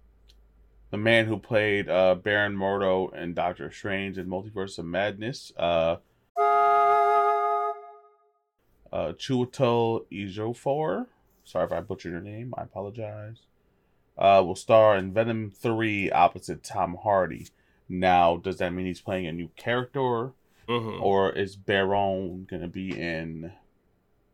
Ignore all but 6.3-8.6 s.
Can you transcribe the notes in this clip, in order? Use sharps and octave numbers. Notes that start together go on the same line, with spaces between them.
G#4 F5 D#6